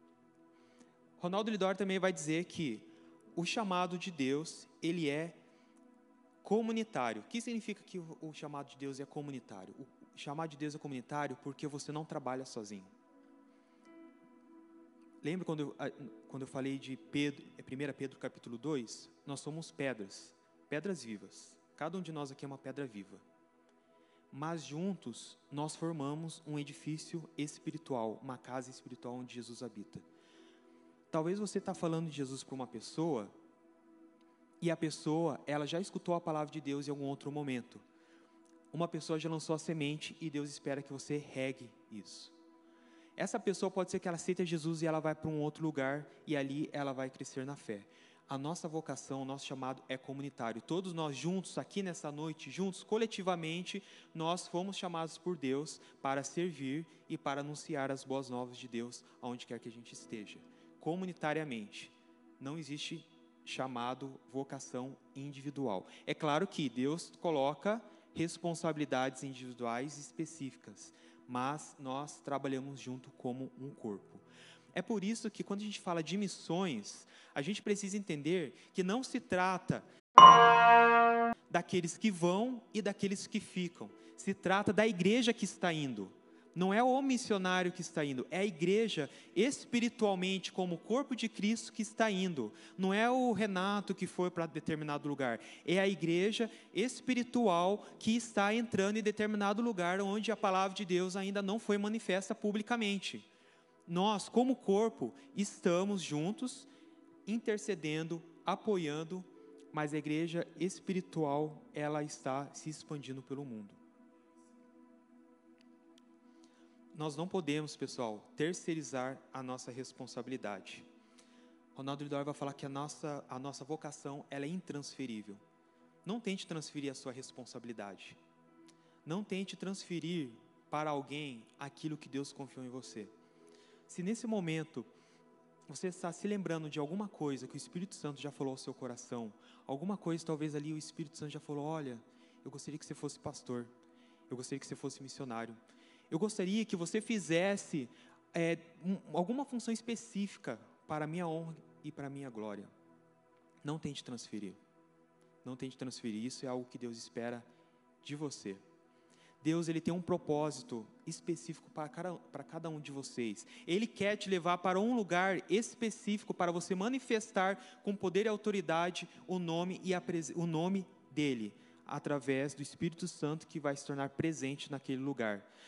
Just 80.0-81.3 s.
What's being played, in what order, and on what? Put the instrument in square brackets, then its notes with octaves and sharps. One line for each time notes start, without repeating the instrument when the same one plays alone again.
[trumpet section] A#3 [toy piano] C6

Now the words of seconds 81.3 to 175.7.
daqueles que vão e daqueles que ficam. Se trata da igreja que está indo. Não é o missionário que está indo, é a igreja espiritualmente, como o corpo de Cristo que está indo. Não é o Renato que foi para determinado lugar, é a igreja espiritual que está entrando em determinado lugar onde a palavra de Deus ainda não foi manifesta publicamente. Nós, como corpo, estamos juntos, intercedendo, apoiando, mas a igreja espiritual, ela está se expandindo pelo mundo. nós não podemos, pessoal, terceirizar a nossa responsabilidade. Ronaldo Lidor vai falar que a nossa, a nossa vocação ela é intransferível. Não tente transferir a sua responsabilidade. Não tente transferir para alguém aquilo que Deus confiou em você. Se nesse momento você está se lembrando de alguma coisa que o Espírito Santo já falou ao seu coração, alguma coisa talvez ali o Espírito Santo já falou: olha, eu gostaria que você fosse pastor, eu gostaria que você fosse missionário, eu gostaria que você fizesse é, um, alguma função específica para a minha honra e para a minha glória. Não tente transferir. Não tente transferir. Isso é algo que Deus espera de você. Deus ele tem um propósito específico para cada, para cada um de vocês. Ele quer te levar para um lugar específico para você manifestar com poder e autoridade o nome e a, o nome dele, através do Espírito Santo que vai se tornar presente naquele lugar.